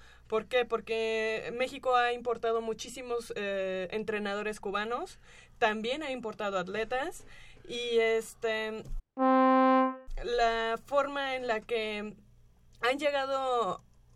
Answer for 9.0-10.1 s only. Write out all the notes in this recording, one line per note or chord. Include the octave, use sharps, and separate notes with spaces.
C4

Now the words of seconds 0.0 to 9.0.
¿Por qué? Porque México ha importado muchísimos eh, entrenadores cubanos, también ha importado atletas y este